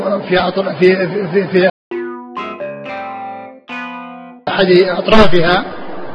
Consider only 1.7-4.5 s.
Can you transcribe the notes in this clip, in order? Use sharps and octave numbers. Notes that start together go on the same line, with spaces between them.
B3 F4
F#2 G#3 E5 C6
C#2 D5
A2 G3 C4
F3 B3 B4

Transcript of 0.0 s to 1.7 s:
في في في, في